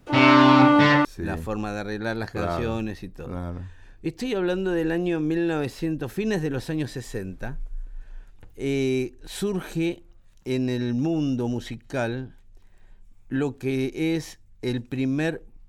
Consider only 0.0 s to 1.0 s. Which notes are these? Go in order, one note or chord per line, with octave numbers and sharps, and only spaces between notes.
C3 D4
D3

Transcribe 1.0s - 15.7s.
Sí. La forma de arreglar las Claro, canciones y todo. claro. Estoy hablando del año 1900, fines de los años 60. eh, surge en el mundo musical lo que es el primer